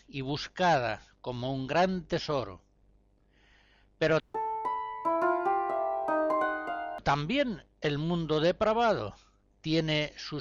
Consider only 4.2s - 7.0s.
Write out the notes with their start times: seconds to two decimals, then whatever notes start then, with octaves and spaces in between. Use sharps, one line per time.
4.34 A4
4.65 B5
5.05 E4
5.21 F4
5.45 G4
5.69 E5
6.08 D#4
6.30 C6
6.41 F#5
6.67 F5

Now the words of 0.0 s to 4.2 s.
y buscada como un gran tesoro. Pero